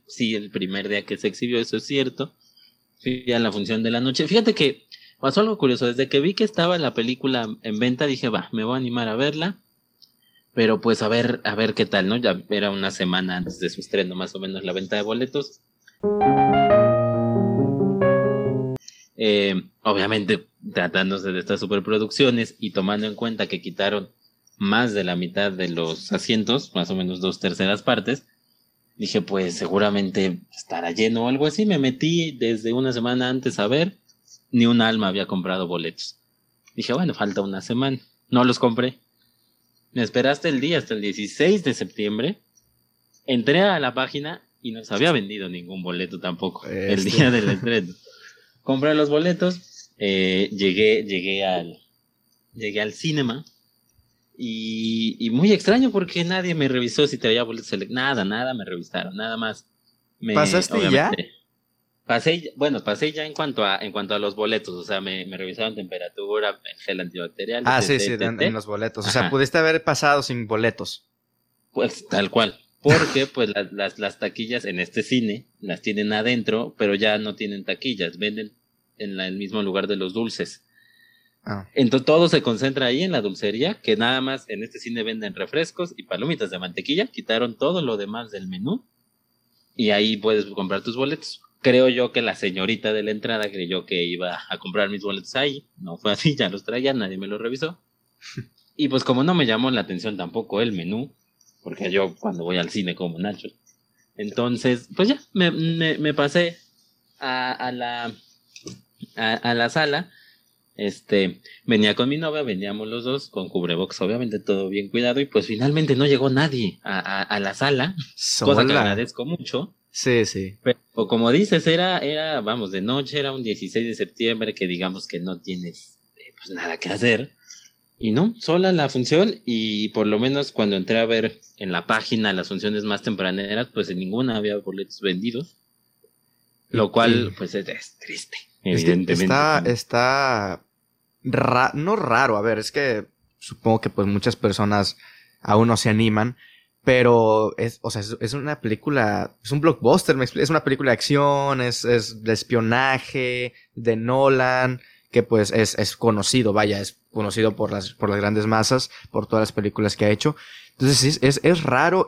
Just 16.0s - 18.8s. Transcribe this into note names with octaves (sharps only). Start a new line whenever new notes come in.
G#3
C#3 G5
G5
G#3
F5
A#2 D#5
A#2
A#2
G3
C#3
G3
C3 C#5
G#3
C3